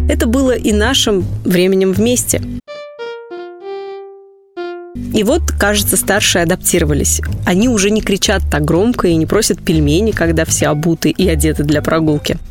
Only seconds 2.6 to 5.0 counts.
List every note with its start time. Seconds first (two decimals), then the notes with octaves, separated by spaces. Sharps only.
2.68 D5
2.99 A#4
3.31 F4
3.62 G4
4.57 F4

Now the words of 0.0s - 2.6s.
Это было и нашим временем вместе.